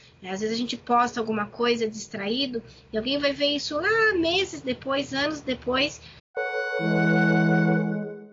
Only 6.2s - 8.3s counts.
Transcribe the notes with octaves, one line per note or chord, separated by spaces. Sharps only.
A4 B4 C#5 F#5
E3 G#3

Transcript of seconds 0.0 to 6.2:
Né? Às vezes a gente posta alguma coisa distraído e alguém vai ver isso lá meses depois, anos depois,